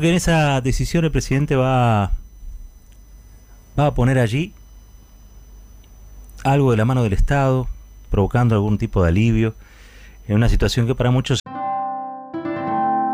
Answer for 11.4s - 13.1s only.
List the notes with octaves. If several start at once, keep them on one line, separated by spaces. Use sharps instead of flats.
C4
D4
E4
D4
C4
A3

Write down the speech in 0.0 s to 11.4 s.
que en esa decisión el presidente va, va a poner allí algo de la mano del Estado, provocando algún tipo de alivio en una situación que para muchos